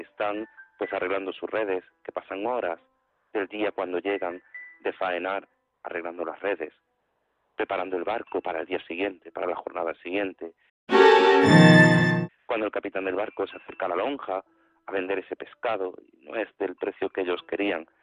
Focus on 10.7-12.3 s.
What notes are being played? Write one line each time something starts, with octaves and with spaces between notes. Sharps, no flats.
C#4 F#4 G4 A4 A#4
B2 D#3 F3 A5 A6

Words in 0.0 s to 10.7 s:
están pues arreglando sus redes, que pasan horas, del día cuando llegan de faenar, arreglando las redes, preparando el barco para el día siguiente, para la jornada siguiente,